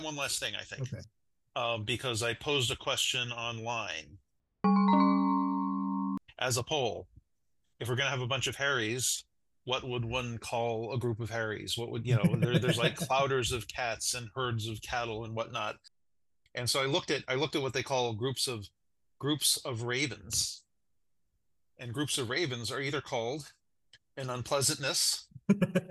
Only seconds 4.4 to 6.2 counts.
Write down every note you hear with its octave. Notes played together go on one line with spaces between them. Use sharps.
G3 C#6
C6
A#5
C#4
C6